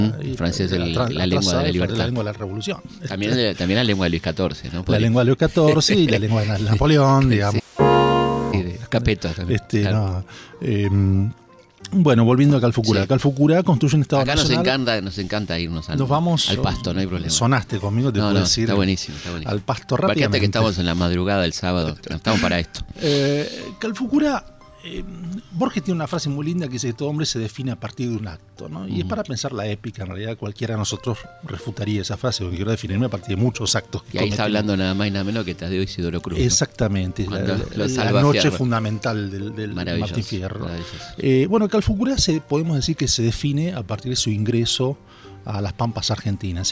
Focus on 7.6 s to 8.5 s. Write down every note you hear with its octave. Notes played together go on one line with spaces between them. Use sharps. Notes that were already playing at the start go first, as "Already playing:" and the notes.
C#2 C#3 A#3 C#4 F4 G#4